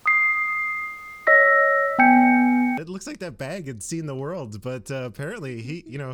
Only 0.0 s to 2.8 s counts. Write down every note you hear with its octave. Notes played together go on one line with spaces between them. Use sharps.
D#6 C7
C#5 D#5 E6 A#6 B6
B3 G5 G#5 G6 C#7